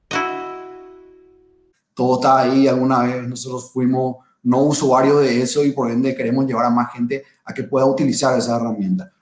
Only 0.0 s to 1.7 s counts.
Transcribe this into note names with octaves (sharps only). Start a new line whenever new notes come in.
E4 F#4 D#5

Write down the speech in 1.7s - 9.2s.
todo está ahí. Alguna vez nosotros fuimos no usuario de eso y por ende queremos llevar a más gente a que pueda utilizar esa herramienta.